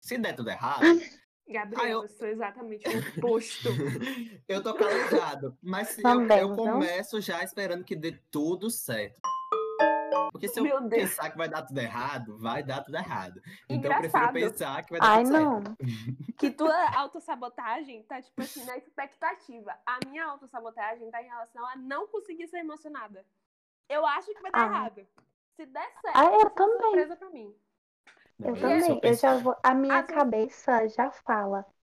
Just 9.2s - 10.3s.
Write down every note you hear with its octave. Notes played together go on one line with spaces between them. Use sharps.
C6
A4 D#6
D#4 D5 D#5 A5
C#5 A5 C#6